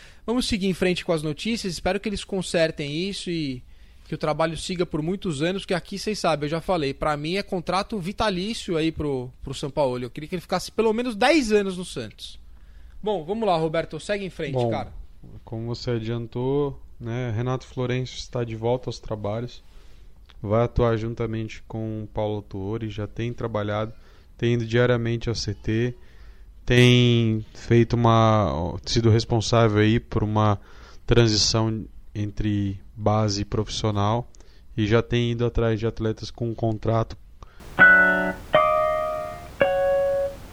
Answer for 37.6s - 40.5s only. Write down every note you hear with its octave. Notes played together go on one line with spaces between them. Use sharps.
F#3 D4 E5 F#6
D#5 F5 D6 D#6
C#5 F#5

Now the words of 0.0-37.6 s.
vamos seguir em frente com as notícias. Espero que eles consertem isso e que o trabalho siga por muitos anos, que aqui vocês sabem, eu já falei, para mim é contrato vitalício aí pro, pro São Paulo. Eu queria que ele ficasse pelo menos 10 anos no Santos. Bom, vamos lá, Roberto, segue em frente, Bom, cara. Como você adiantou, né, Renato Florencio está de volta aos trabalhos vai atuar juntamente com o Paulo Tuori, já tem trabalhado, tem ido diariamente ao CT, tem feito uma sido responsável aí por uma transição entre base e profissional e já tem ido atrás de atletas com um contrato